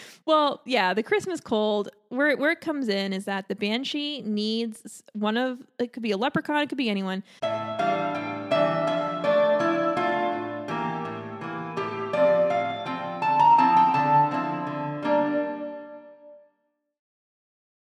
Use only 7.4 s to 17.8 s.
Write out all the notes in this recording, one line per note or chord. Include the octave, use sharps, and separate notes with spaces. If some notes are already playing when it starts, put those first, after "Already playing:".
A2 E5
E3 G3 D4 F5
A2 G5
E3 G3 D4 E5
F3 E5
A3 D4 D5
F3 E4
A3 D4 F4
A2
E3 A#3 G4
A2
E3 A#3
A2 G4
F3 C4 D5
A2 F5
F3 C4 G5
D3 A5
A#5
F3 C4 E4 A5
G5
D3 A5
F3 C4 E4
D3
G3 A#3 D4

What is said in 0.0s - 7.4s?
well, yeah, the Christmas cold where where it comes in is that the banshee needs one of it could be a leprechaun, it could be anyone